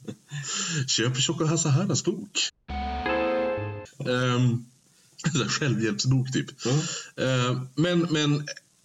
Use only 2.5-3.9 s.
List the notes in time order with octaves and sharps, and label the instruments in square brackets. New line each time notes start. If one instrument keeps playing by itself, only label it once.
[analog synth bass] C#2 [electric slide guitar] A3 B3 F#5
[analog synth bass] E4 [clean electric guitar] G#4 A4 [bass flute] C5
[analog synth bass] G#2